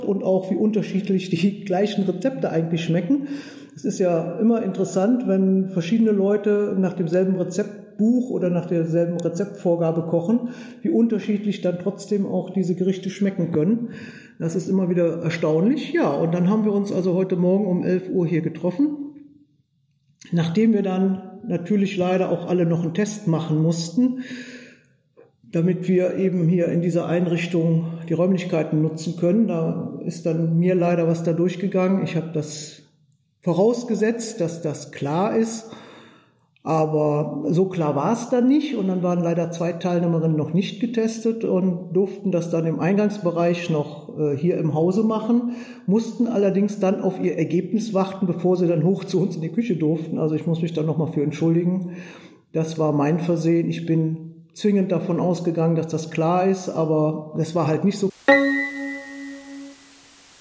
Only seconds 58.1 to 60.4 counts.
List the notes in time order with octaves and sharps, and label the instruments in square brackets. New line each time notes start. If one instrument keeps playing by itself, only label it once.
[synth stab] C#4 [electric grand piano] A#6 B6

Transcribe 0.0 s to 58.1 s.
und auch wie unterschiedlich die gleichen Rezepte eigentlich schmecken. Es ist ja immer interessant, wenn verschiedene Leute nach demselben Rezeptbuch oder nach derselben Rezeptvorgabe kochen, wie unterschiedlich dann trotzdem auch diese Gerichte schmecken können. Das ist immer wieder erstaunlich. Ja, und dann haben wir uns also heute Morgen um 11 Uhr hier getroffen. Nachdem wir dann natürlich leider auch alle noch einen Test machen mussten, damit wir eben hier in dieser Einrichtung die Räumlichkeiten nutzen können. Da ist dann mir leider was da durchgegangen. Ich habe das vorausgesetzt, dass das klar ist. Aber so klar war es dann nicht und dann waren leider zwei Teilnehmerinnen noch nicht getestet und durften das dann im Eingangsbereich noch äh, hier im Hause machen, mussten allerdings dann auf ihr Ergebnis warten, bevor sie dann hoch zu uns in die Küche durften. Also ich muss mich da nochmal für entschuldigen. Das war mein Versehen. Ich bin zwingend davon ausgegangen, dass das klar ist, aber es war halt nicht so